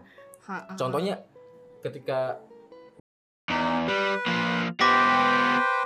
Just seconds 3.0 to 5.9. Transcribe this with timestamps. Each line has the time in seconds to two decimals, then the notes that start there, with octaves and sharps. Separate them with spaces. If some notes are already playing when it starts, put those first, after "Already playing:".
3.50 E2 D#4
3.88 G3 B4
4.27 F3 A#3
4.81 B3 G4 B4 C5 G5 D6 A#6 B6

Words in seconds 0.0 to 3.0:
loh. Ha-ha. Contohnya ketika